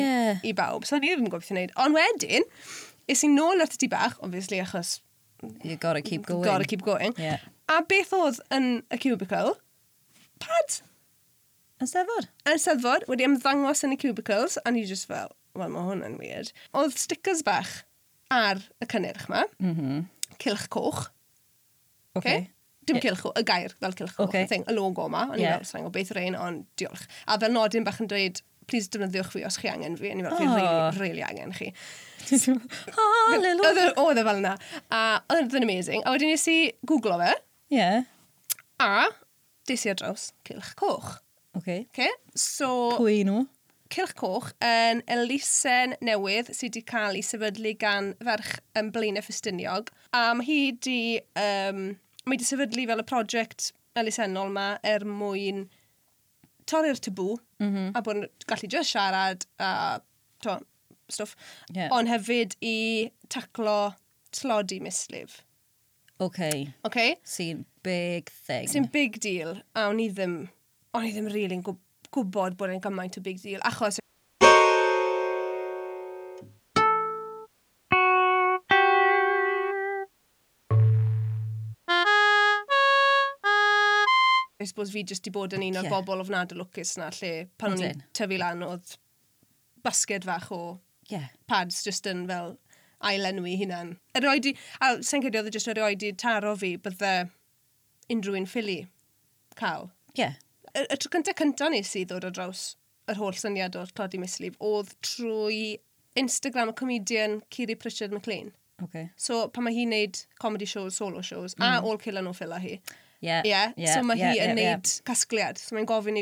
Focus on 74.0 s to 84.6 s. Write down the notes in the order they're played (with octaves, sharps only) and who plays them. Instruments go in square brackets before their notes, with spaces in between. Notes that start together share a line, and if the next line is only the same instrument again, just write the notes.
[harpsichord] F#4 A4 A#4 C5 C#5 D#5
[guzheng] A4
[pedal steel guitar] F#4
[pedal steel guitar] F#4 [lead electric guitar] G4
[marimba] A2
[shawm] F4
G#4
C#5
G#4
C6